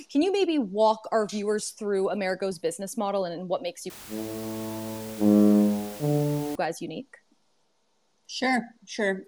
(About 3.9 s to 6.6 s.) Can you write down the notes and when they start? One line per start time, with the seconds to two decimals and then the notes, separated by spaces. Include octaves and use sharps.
4.10 A2
5.19 G#2
6.00 D3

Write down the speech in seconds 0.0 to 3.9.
Can you maybe walk our viewers through Amerigo's business model and, and what makes you